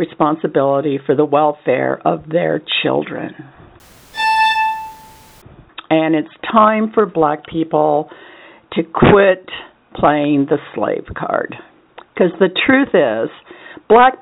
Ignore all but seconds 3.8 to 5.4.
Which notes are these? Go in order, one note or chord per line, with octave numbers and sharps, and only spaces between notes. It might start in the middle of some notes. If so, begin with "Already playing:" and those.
A5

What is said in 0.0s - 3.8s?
responsibility for the welfare of their children.